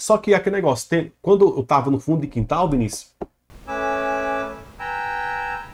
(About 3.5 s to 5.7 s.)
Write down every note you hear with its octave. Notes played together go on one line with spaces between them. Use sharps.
A3 C#4 B4 G#5 D6 E6
B4 G5 G#5 A#5 E6